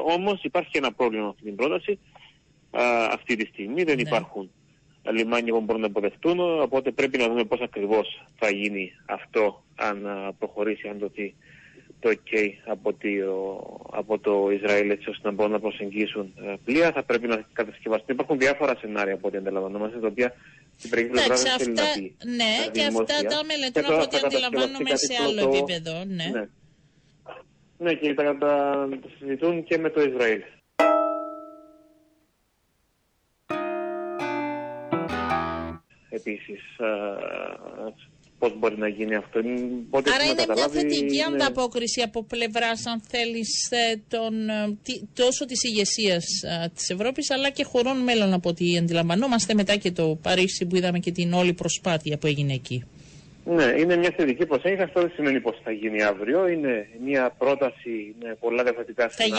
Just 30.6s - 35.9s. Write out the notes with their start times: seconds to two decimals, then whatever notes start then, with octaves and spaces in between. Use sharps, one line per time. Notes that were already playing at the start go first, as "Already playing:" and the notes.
30.79 D#4 E4 G#4 E5
33.50 G#3 D#4 F4 D#5
34.19 B2 D4 G#5
34.93 E3 F#3 E4
35.09 E2 G3 G#3 B3 D#6
35.30 E3 F#4 G5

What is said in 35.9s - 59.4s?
επίσης πώς μπορεί να γίνει αυτό. Οπότε Άρα έχουμε είναι μια καταλάβει, θετική είναι- ανταπόκριση από πλευράς, αν θέλεις, τόσο της ηγεσίας της Ευρώπης, αλλά και χωρών μέλων από ό,τι αντιλαμβανόμαστε μετά και το Παρίσι που είδαμε και την όλη προσπάθεια που έγινε εκεί. Ναι, είναι μια θετική προσέγγιση. Αυτό δεν σημαίνει πώς θα γίνει αύριο. Είναι μια πρόταση με πολλά διαφορετικά Θα σενάρια.